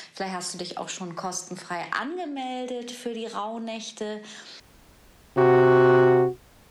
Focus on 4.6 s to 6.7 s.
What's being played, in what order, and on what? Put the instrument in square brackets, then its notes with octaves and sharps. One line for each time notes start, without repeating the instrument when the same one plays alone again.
[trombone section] C3 F#4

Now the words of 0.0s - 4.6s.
Vielleicht hast du dich auch schon kostenfrei angemeldet für die Rauhnächte